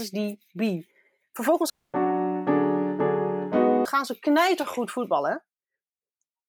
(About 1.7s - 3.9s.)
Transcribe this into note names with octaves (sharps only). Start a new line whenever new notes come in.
F#3 D4 F#4
D3 F#3 D4 G#4
D3 F#3 D4 G#4
G#3 B3 D#4 F#4